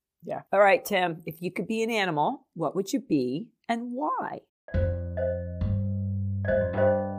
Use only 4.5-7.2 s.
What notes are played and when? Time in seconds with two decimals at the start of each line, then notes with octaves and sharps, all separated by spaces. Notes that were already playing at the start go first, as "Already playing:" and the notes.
4.68 D5
4.74 F2 C5
5.17 C5 D#5
5.61 G2
6.45 D5
6.48 G2 C5 D#5
6.60 F2
6.73 G2 C5 D#5